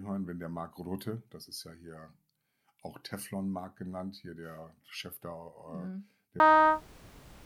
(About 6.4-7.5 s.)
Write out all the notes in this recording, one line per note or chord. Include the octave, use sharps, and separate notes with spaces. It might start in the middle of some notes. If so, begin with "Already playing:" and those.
Already playing: D#4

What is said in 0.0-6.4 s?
hören, wenn der Marc Rutte, das ist ja hier auch Teflon-Marc genannt, hier der Chef da, äh, Mhm. der